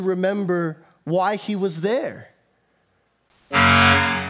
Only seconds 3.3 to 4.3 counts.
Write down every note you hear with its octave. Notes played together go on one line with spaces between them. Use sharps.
F#2 C#3 F#3 A#3
F#5